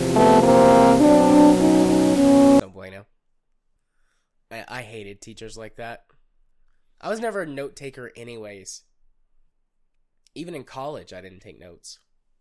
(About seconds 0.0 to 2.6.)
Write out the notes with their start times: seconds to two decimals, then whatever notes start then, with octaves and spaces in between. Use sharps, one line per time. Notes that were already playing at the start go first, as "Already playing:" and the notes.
Already playing: E2 C3 F3
0.14 A3 B3
0.42 A#3 C4
1.00 B2 F#3 C4 D4
1.59 C#4 D#4
1.86 C#4 D#4
2.16 E2 B2 F#3 B3 C#4